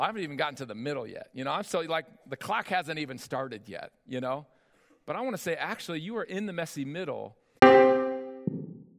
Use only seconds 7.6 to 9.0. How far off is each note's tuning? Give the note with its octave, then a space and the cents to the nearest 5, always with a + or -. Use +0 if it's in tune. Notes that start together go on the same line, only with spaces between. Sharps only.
C4 +0 G4 +10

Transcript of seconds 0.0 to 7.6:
I haven't even gotten to the middle yet. You know, I'm still like the clock hasn't even started yet, you know? But I want to say, actually, you are in the messy middle.